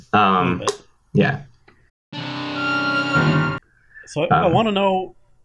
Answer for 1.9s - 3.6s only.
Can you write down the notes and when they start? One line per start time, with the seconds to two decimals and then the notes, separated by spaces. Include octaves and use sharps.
2.13 C3 D4
2.55 C#4 F6
3.15 G1 D#2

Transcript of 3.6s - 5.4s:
So I, I Um, want to know